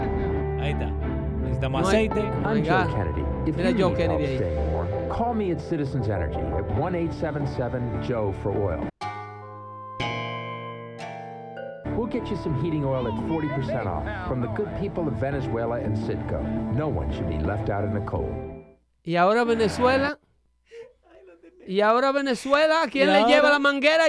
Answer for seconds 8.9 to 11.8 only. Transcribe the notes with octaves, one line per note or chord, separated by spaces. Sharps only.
G#2 F#4 G4 G#5 C6 D6
C5
A#2 E3 A#3 D4 D#4 G#5
E3 A3 A#3 G5
C5 C#5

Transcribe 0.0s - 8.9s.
Ahí está. Necesitamos No hay- aceite. My I'm Joe God. Kennedy. If Mira Joe Kennedy ahí. call me at Citizens Energy at 1 877 Joe for oil.